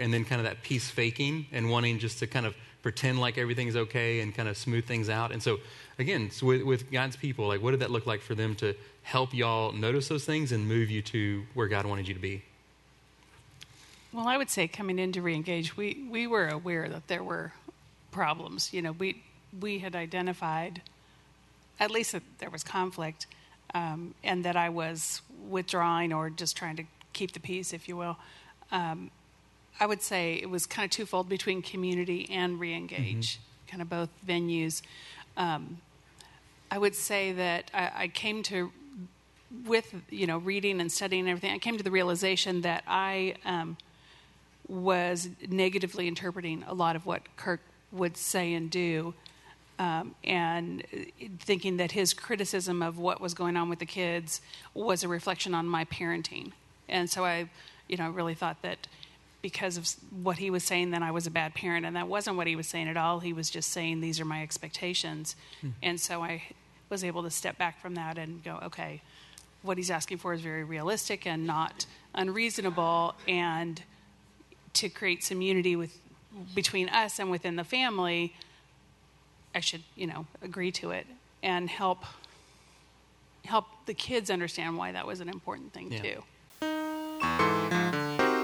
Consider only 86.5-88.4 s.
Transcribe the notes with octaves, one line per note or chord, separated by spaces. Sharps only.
D#4
E2 C#6 E7
G#2 E3 A4 C6 C#7
G#2 F3
D3
C4 D#4 F#4 G4 A#4 C5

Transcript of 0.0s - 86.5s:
And then kind of that peace faking and wanting just to kind of pretend like everything's okay and kind of smooth things out. And so, again, so with, with God's people, like what did that look like for them to help y'all notice those things and move you to where God wanted you to be? Well, I would say coming into reengage, we, we were aware that there were problems. You know, we we had identified at least that there was conflict, um, and that I was withdrawing or just trying to keep the peace, if you will. Um, I would say it was kind of twofold between community and reengage, mm-hmm. kind of both venues. Um, I would say that I, I, came to, with you know reading and studying and everything, I came to the realization that I um, was negatively interpreting a lot of what Kirk would say and do, um, and thinking that his criticism of what was going on with the kids was a reflection on my parenting. And so I, you know, really thought that because of what he was saying, then I was a bad parent, and that wasn't what he was saying at all. He was just saying these are my expectations, hmm. and so I was able to step back from that and go, okay, what he's asking for is very realistic and not unreasonable, and to create some unity with between us and within the family, I should, you know, agree to it and help help the kids understand why that was an important thing yeah, too.